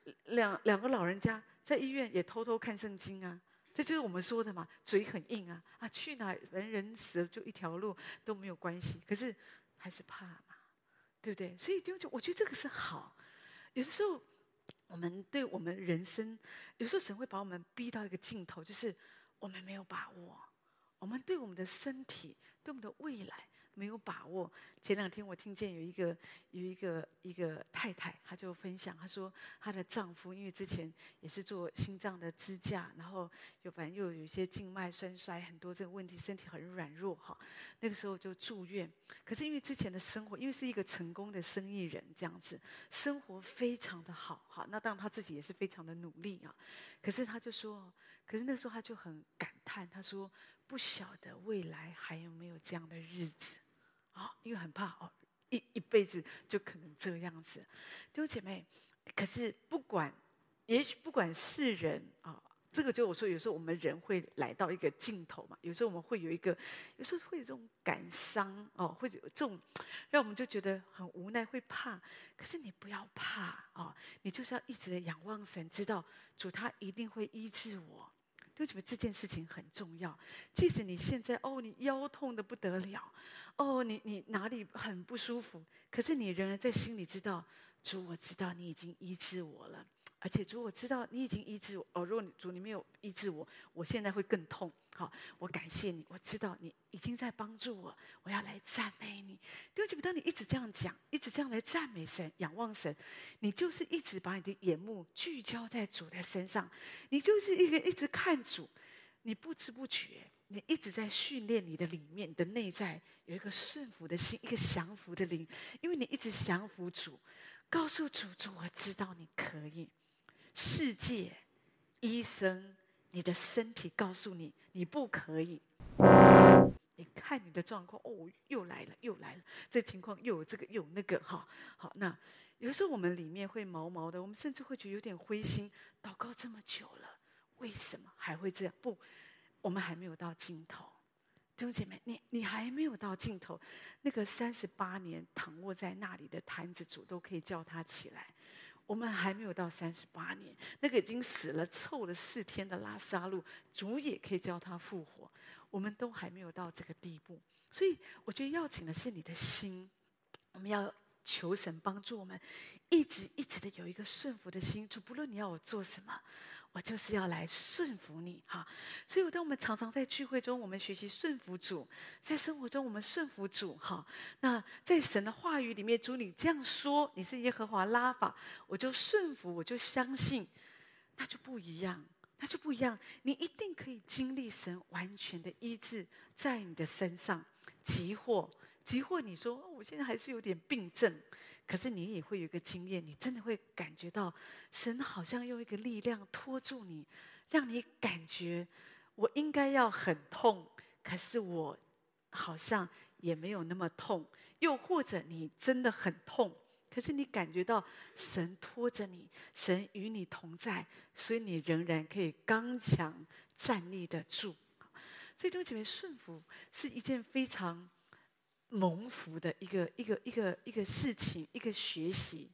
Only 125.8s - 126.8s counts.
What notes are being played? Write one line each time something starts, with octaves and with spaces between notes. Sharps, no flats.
C2 G2 C3 F#3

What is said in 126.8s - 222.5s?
你看你的状况，哦，又来了，又来了，这情况又有这个又有那个，哈，好。那有时候我们里面会毛毛的，我们甚至会觉得有点灰心。祷告这么久了，为什么还会这样？不，我们还没有到尽头。弟兄姐妹，你你还没有到尽头，那个三十八年躺卧在那里的瘫子，主都可以叫他起来。我们还没有到三十八年，那个已经死了臭了四天的拉萨路，主也可以叫他复活。我们都还没有到这个地步，所以我觉得要紧的是你的心，我们要。求神帮助我们，一直一直的有一个顺服的心。主，不论你要我做什么，我就是要来顺服你哈。所以，当我们常常在聚会中，我们学习顺服主；在生活中，我们顺服主哈。那在神的话语里面，主你这样说，你是耶和华拉法，我就顺服，我就相信，那就不一样，那就不一样。你一定可以经历神完全的医治在你的身上，急或。即或你说我现在还是有点病症，可是你也会有一个经验，你真的会感觉到神好像用一个力量拖住你，让你感觉我应该要很痛，可是我好像也没有那么痛。又或者你真的很痛，可是你感觉到神拖着你，神与你同在，所以你仍然可以刚强站立得住。所以弟兄姐妹，顺服是一件非常。蒙福的一个一个一个一个事情，一个学习。